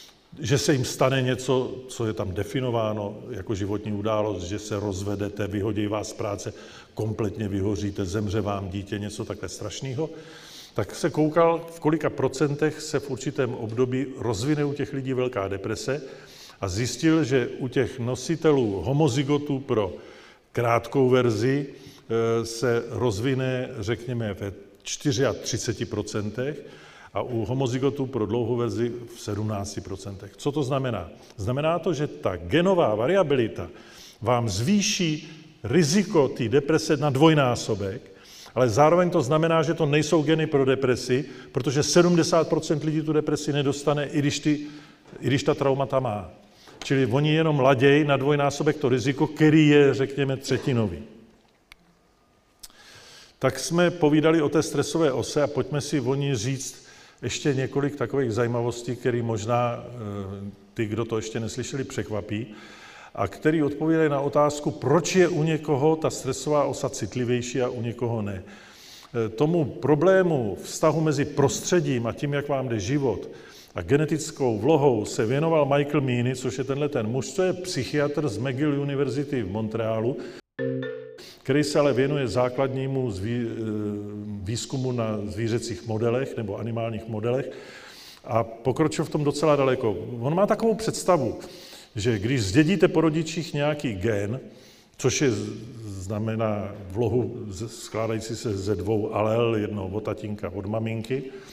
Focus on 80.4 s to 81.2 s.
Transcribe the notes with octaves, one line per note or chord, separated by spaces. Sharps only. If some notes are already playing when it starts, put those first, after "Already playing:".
C3 A#4 C5
A4 B4